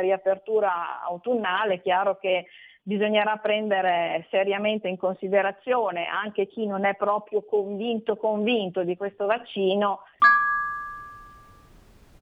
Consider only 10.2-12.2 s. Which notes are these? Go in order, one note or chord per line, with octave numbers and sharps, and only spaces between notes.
D6 G#6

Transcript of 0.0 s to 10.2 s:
riapertura autunnale è chiaro che bisognerà prendere seriamente in considerazione anche chi non è proprio convinto convinto di questo vaccino,